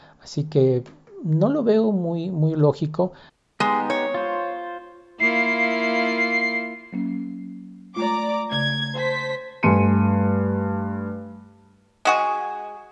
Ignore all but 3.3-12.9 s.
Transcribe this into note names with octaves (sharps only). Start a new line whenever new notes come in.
G#3 B3 D#4 G4
C#5
F4 C5
A#3 E4 F4 C7
F#3 A#3 C#4
G#3 A3 F4 D5 A#5 D6
C#3 A3 G#6
C5 A5 B6
G2 A3 G#5 C6 C#7 D#7
G#3 F#4 G#4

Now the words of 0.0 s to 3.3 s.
así que no lo veo muy, muy lógico,